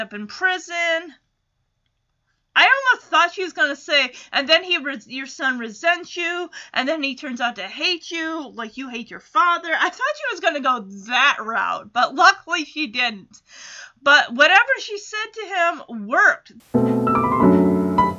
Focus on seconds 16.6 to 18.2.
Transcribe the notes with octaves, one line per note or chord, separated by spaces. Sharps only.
B2 A3 C4
E6
D6
B5
C6
F#2 F#3 A3 D4 B5
B5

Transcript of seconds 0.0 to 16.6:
up in prison. I almost thought she was going to say, and then he res- your son resents you, and then he turns out to hate you, like you hate your father. I thought she was going to go that route, but luckily she didn't. But whatever she said to him worked.